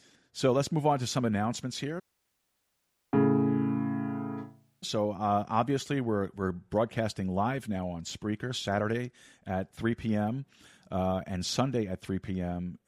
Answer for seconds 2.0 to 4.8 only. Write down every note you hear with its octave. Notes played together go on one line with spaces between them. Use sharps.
A2 C#3